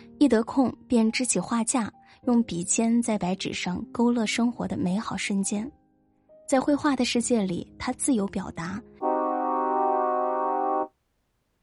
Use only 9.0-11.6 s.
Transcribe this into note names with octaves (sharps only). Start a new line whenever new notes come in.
C4 D#4 F#4 G4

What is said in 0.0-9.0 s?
一得空便支起画架，用笔尖在白纸上勾勒生活的美好瞬间。在绘画的世界里，他自由表达，